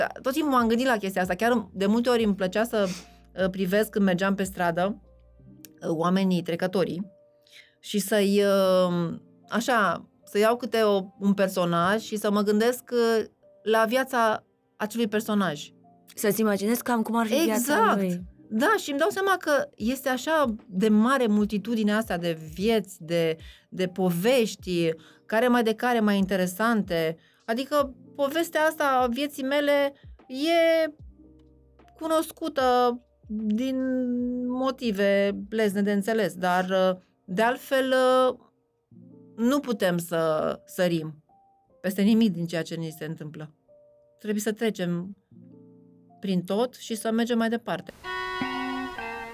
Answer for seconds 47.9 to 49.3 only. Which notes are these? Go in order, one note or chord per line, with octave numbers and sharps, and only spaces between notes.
F#4 B5
C4 F#5 A#5
A#3 G5 A5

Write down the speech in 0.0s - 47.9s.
tot timpul m-am gândit la chestia asta. Chiar de multe ori îmi plăcea să uh, privesc când mergeam pe stradă uh, oamenii trecătorii și să-i, uh, așa, să iau câte o, un personaj și să mă gândesc la viața acelui personaj. Să-ți imaginezi cam cum ar fi exact. viața lui. Da, și îmi dau seama că este așa de mare multitudinea asta de vieți, de, de povești, care mai de care mai interesante. Adică povestea asta a vieții mele e cunoscută din motive plezne de înțeles, dar de altfel nu putem să sărim peste nimic din ceea ce ni se întâmplă. Trebuie să trecem prin tot și să mergem mai departe.